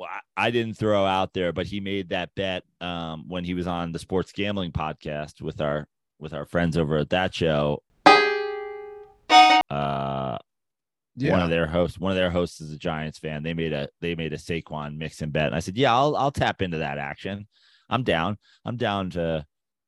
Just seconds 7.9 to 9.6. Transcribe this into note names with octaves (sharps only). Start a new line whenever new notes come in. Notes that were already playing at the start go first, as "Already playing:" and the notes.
G4 G#4
D#4 F#5